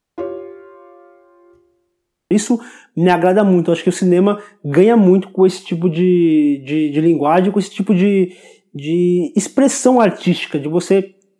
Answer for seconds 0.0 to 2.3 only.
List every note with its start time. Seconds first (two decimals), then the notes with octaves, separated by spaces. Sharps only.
0.18 F4 G4 C#5